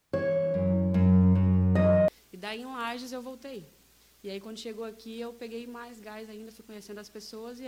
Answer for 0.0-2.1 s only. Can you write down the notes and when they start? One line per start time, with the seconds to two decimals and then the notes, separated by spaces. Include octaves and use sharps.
0.13 E3 C#5
0.54 F#2
0.94 F#2
1.35 F#2
1.75 E3 D#5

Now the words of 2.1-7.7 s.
E daí em Lages eu voltei. E aí quando chegou aqui eu peguei mais gás ainda, fui conhecendo as pessoas e